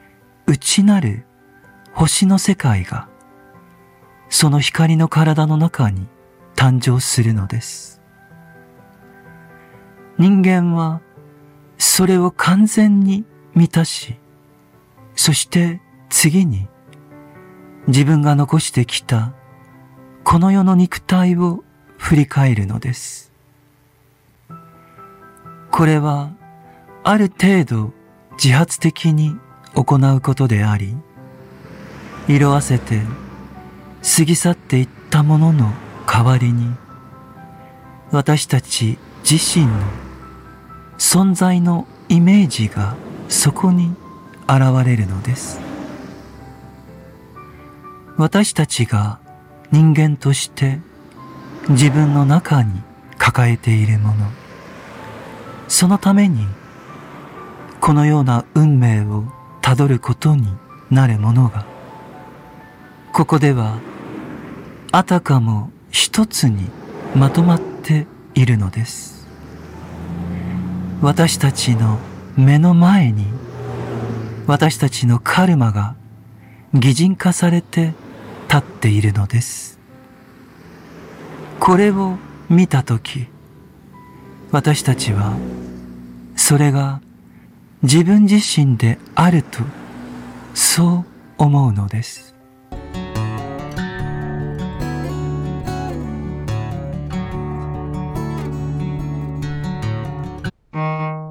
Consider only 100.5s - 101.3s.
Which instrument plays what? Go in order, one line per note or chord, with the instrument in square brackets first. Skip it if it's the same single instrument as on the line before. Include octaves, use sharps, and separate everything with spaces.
[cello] D#3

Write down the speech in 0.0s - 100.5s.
内なる星の世界がその光の体の中に誕生するのです。人間はそれを完全に満たし、そして次に自分が残してきたこの世の肉体を振り返るのです。これはある程度自発的に行うことであり、色あせて過ぎ去っていったものの代わりに、私たち自身の存在のイメージがそこに現れるのです。私たちが人間として自分の中に抱えているもの、そのためにこのような運命をたどることになるものが。ここではあたかも一つにまとまっているのです。私たちの目の前に私たちのカルマが擬人化されて立っているのです。これを見たとき私たちはそれが自分自身であるとそう思うのです。